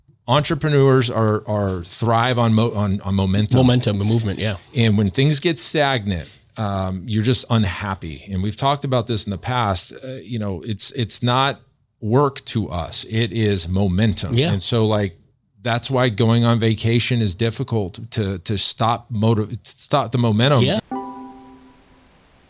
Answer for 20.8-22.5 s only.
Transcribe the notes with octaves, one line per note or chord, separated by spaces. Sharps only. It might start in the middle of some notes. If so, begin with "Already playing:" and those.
C4 G4 B5